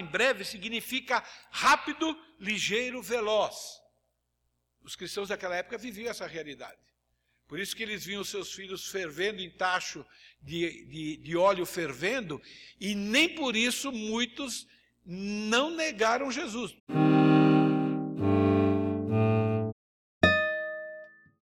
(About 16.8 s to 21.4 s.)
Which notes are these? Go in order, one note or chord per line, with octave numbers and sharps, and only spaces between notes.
D#3 G3 C4
G2 A3
A2
D#5 A6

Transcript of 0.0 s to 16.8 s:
breve significa rápido, ligeiro, veloz. Os cristãos daquela época viviam essa realidade. Por isso que eles viam seus filhos fervendo em tacho de, de, de óleo fervendo, e nem por isso muitos não negaram Jesus.